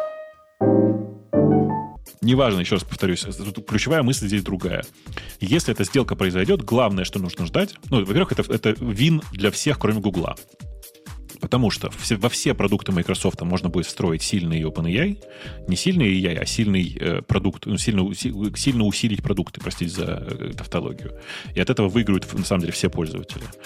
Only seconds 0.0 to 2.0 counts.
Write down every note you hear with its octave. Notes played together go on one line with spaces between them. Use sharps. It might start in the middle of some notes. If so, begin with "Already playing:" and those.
Already playing: D#5
A2 G3 C4 D#4
G1 G2 D#3 A3 D5
F#5
A5